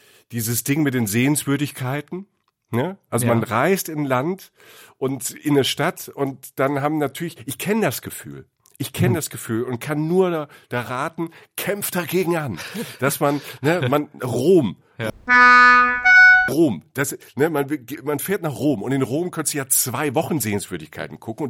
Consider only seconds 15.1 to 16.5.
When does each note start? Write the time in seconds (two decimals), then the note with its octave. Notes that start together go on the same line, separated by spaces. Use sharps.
15.30 B3
16.05 F#5